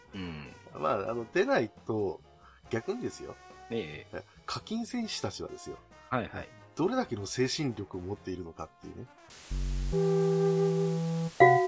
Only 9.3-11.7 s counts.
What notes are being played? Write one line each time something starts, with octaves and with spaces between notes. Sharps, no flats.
F#1
E3 G4
C3 F#4 F5 F#5